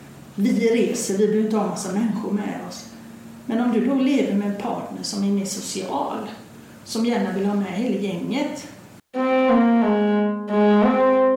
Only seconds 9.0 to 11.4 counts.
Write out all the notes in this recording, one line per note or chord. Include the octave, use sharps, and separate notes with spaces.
C4
A#3
G#3
G#3
C4